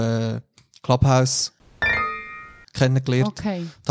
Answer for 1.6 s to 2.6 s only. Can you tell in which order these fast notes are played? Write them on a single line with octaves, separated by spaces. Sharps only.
A6 D7 A#6 C7 D#6